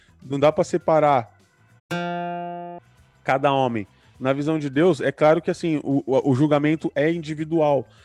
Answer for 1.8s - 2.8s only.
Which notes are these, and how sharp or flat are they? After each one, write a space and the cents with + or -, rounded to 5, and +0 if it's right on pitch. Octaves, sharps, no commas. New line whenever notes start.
F3 -5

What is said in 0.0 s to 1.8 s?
não dá para separar